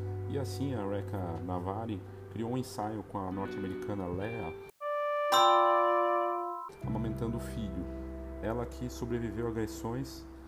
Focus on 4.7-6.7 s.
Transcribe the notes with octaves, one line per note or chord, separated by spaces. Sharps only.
D5
F4 G5 B5 C6 E6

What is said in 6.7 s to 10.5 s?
amamentando o filho. Ela que sobreviveu a agressões